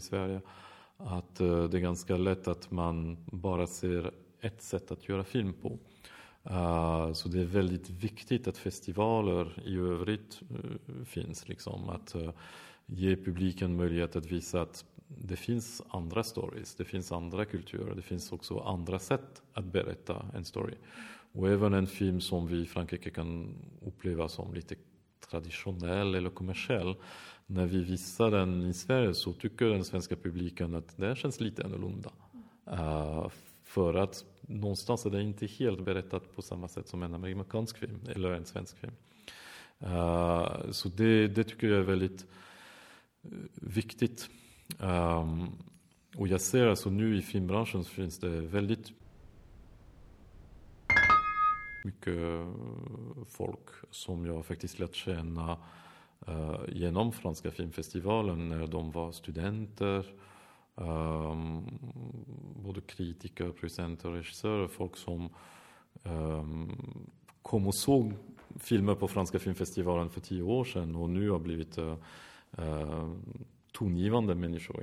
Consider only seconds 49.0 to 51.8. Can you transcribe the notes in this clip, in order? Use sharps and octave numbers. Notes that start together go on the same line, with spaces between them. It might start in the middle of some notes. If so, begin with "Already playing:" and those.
C7
G#6
C7
D#6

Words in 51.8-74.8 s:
mycket eh, folk som jag faktiskt lärt känna uh, eh, genom Franska filmfestivalen när de var studenter. Um, både kritiker, producenter och regissörer. Folk som um, kom och såg filmer på Franska filmfestivalen för tio år sedan och nu har blivit uh, uh, tongivande människor